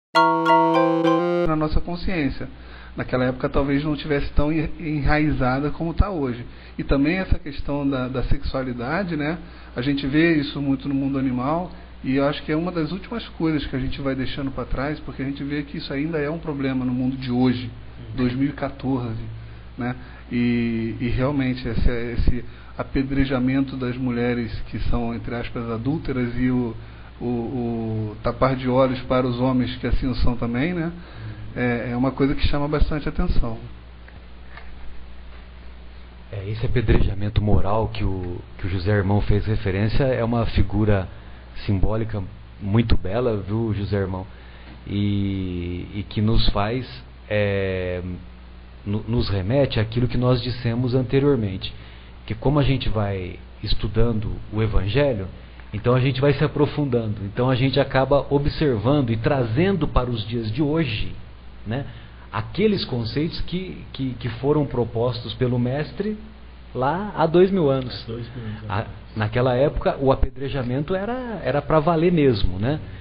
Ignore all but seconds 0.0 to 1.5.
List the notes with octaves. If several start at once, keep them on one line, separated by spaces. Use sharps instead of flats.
E3 E5 A#5 C#6 F6
E5 A#5 C#6 F6
C5 G5 C6
E3 C5 G5 C6
F3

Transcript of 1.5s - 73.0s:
na nossa consciência. Naquela época talvez não tivesse tão enraizada como está hoje. E também essa questão da, da sexualidade, né? A gente vê isso muito no mundo animal e eu acho que é uma das últimas coisas que a gente vai deixando para trás, porque a gente vê que isso ainda é um problema no mundo de hoje, 2014. Uhum. Né? E, e realmente esse, esse apedrejamento das mulheres que são, entre aspas, adúlteras e o, o, o tapar de olhos para os homens que assim o são também, né? É, é uma coisa que chama bastante atenção. É, esse apedrejamento moral que o, que o José Irmão fez referência é uma figura simbólica muito bela, viu, José Irmão? E, e que nos faz é, nos remete àquilo que nós dissemos anteriormente, que como a gente vai estudando o Evangelho, então a gente vai se aprofundando, então a gente acaba observando e trazendo para os dias de hoje, né, aqueles conceitos que, que, que foram propostos pelo mestre lá há dois mil anos. Dois mil anos a, naquela época o apedrejamento era era para valer mesmo, né?